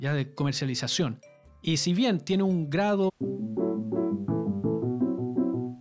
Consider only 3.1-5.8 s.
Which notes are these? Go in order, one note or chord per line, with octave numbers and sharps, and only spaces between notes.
C3 G3
A2
F#3 A3 E4
A2
F#3 A3 E4
G2
E3 A3
G2
E3 A3
B2
F#3 C4 E4
B2
F#3 C4 E4
B2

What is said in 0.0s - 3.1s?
ya de comercialización. Y si bien tiene un grado